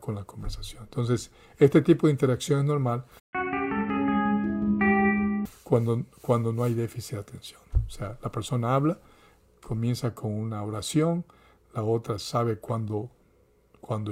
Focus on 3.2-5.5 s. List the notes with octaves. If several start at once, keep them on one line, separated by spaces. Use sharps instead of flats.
C#4 F#4
C#4 G4
G#3 A4
C#4 G#4
G#3 G#4
G#3
E4
G#3
G#3 G4
G#3
G#3